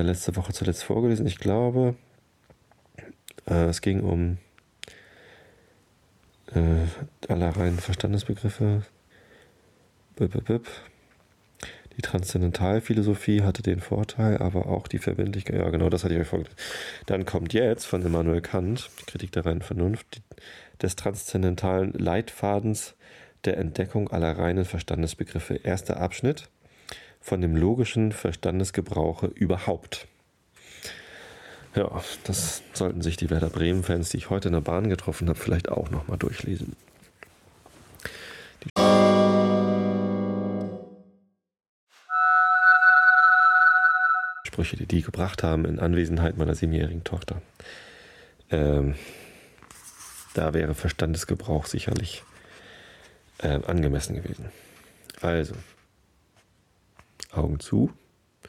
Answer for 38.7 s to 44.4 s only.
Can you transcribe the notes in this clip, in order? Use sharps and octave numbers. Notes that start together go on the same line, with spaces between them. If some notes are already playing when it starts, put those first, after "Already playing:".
G#2 B2 G3
F#5 E6 F#6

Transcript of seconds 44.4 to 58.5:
Sprüche, die die gebracht haben in Anwesenheit meiner siebenjährigen Tochter. Ähm, da wäre Verstandesgebrauch sicherlich äh, angemessen gewesen. Also, Augen zu.